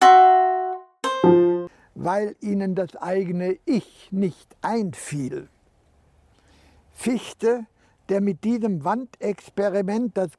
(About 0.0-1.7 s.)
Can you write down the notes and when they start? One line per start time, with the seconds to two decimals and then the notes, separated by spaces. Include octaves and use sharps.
0.02 F#4 E5 C6
1.04 C5
1.24 F3